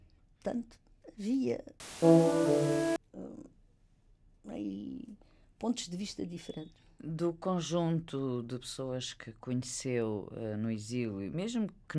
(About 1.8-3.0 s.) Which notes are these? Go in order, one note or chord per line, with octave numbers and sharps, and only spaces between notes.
E3 C#4
D4
D3 E4